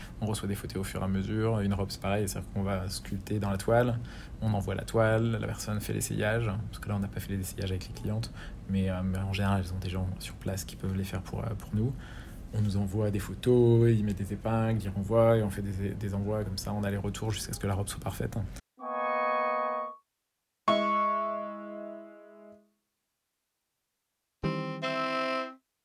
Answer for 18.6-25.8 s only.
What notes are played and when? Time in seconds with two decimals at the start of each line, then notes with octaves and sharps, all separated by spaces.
18.81 A#3 B3 D#5 G#5 C#6
20.68 G#3 E4 C#6
24.44 D#3 E3 G3 C4
24.83 C4 E4 C5 E5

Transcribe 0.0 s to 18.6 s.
on reçoit des photos au fur et à mesure. Une robe, c'est pareil, c'est-à-dire qu'on va sculpter dans la toile, on envoie la toile, la personne fait l'essayage, parce que là, on n'a pas fait les essayages avec les clientes, mais, euh, mais en général, elles ont des gens sur place qui peuvent les faire pour, pour nous on nous envoie des photos, ils mettent des épingles, ils renvoient et on fait des, envois comme ça en aller-retour jusqu'à ce que la robe soit parfaite.